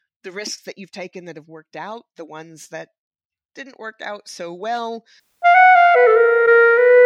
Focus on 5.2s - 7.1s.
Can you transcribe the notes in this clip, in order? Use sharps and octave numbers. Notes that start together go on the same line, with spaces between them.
F5
F#5
F5
B4
A4
A#4
A#4
B4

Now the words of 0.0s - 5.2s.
the risks that you've taken that have worked out, the ones that didn't work out so well,